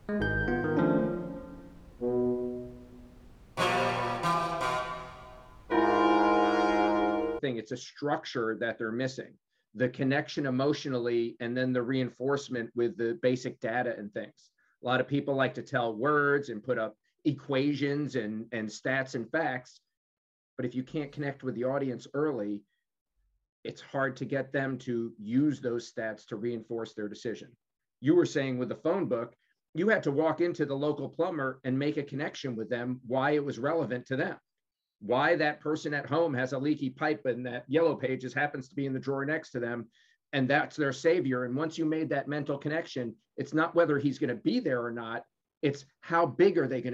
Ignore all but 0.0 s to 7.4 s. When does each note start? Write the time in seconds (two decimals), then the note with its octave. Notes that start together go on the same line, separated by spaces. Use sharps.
0.09 G#3
0.20 G#1 G#2 G6
0.48 B3 F4
0.64 D#3
0.77 F3 A3 C#4 D4
2.00 B2
3.57 A#2 F3 G3
4.23 E3
4.61 B2
5.72 G#2 E4 F4 A#4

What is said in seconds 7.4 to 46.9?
thing it's a structure that they're missing the connection emotionally and then the reinforcement with the basic data and things. A lot of people like to tell words and put up equations and, and stats and facts. But if you can't connect with the audience early, it's hard to get them to use those stats to reinforce their decision. You were saying with the phone book, you had to walk into the local plumber and make a connection with them why it was relevant to them. Why that person at home has a leaky pipe and that yellow pages happens to be in the drawer next to them and that's their savior. And once you made that mental connection it's not whether he's going to be there or not it's how big are they going